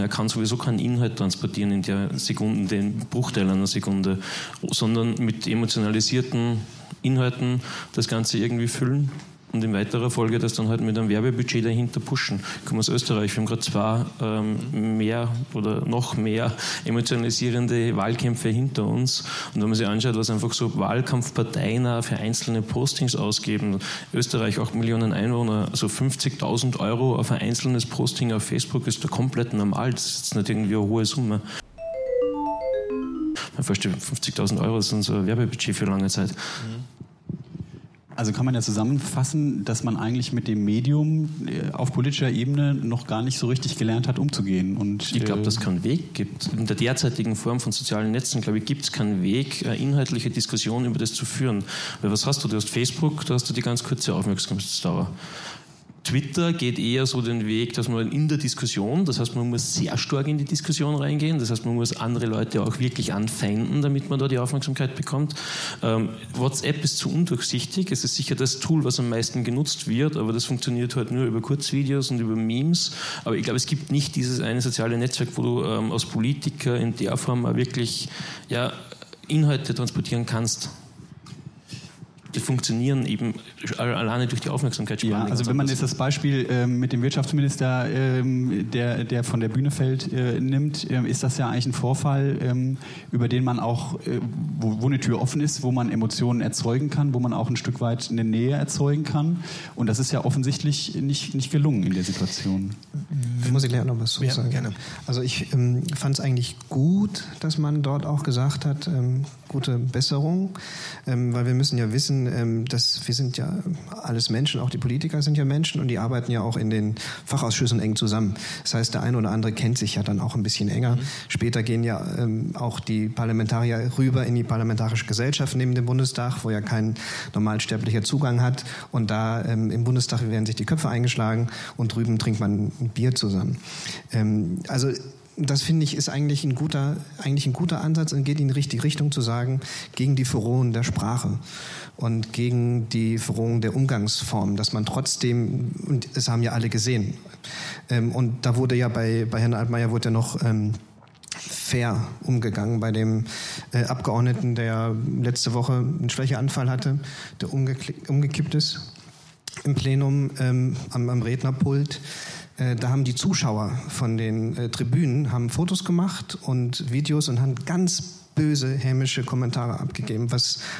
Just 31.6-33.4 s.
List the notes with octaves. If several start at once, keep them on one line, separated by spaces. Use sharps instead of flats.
E5
C5
B4
D4
A5
E5
C5
G#4
C4
E4
D#4